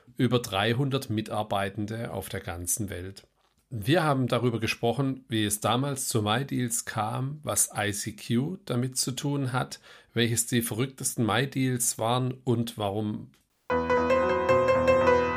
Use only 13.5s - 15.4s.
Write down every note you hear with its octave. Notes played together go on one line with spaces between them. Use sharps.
E2 B4
B4
E2
C5
F#3
C5
B2 C5
C5
E2
C5
E2
B4